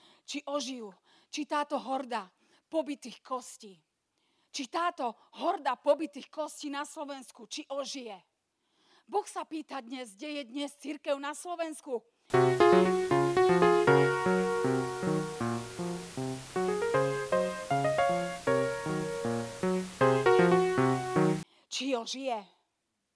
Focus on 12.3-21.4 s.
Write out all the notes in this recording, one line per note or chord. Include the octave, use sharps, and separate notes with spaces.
C3 F#4
F4 G#4
F#3
F#4
C#3 F4
F#4
F3
F4 G#4
C#3 F#4 A#4
F#3
C3
D#3 F#3
A#2
F3
C3
F#3 F#4
G#4
A#4
C#3 G#4 C5
F#3 C5 D#5
C#3 F5
D#5
C#5 F5
F3
C3 A#4 C#5
D#3 F#3
A#2
F#3
C3 G#4 C5
F#4 A#4
F3
F#4
C3
D#3 F#3